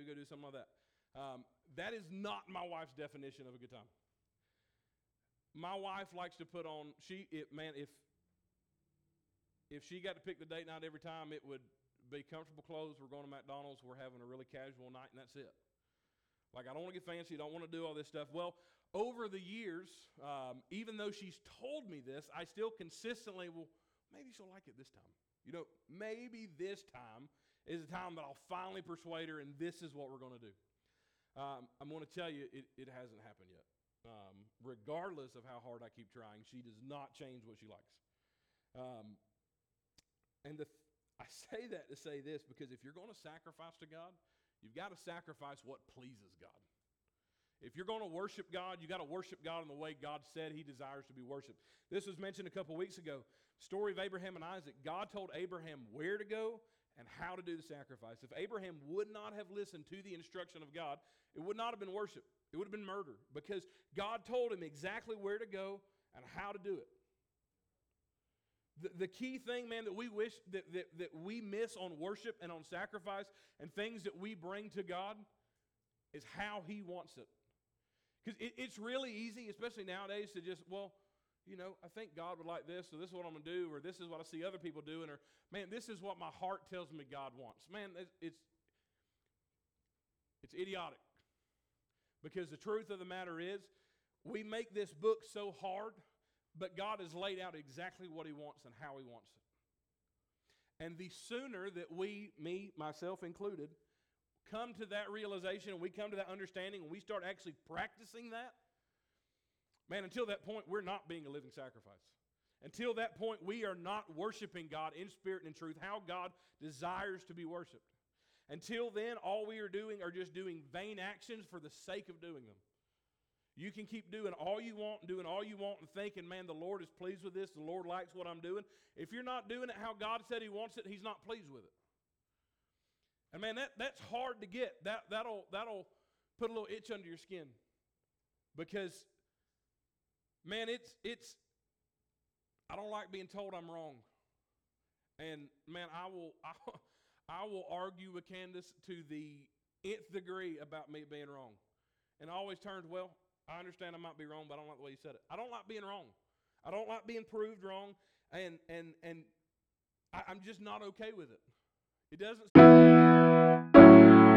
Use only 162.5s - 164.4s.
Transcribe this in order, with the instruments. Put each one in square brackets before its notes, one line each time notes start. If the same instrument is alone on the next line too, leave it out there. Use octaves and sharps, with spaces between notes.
[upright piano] E3 B3 E4
A2 F#3 C#4 E4